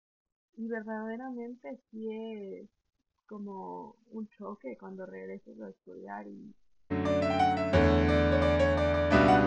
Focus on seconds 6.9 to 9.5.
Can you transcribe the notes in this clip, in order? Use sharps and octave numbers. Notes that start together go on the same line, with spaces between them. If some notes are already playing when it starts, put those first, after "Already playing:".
Already playing: F#2 D3 F#3 A3
D5
E5
G5
F#5
E5
E2 D3 A3 C#5
D5
C#5
D5
C#5
D5
D5
C#2 B2 G3 B3 D4 E5
F#5